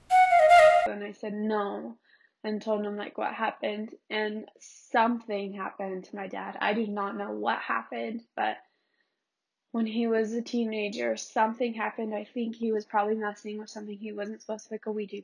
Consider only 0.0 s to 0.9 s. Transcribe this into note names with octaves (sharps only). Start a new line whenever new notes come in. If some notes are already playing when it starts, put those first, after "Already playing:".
F#5
F5
D#5
F5
D#5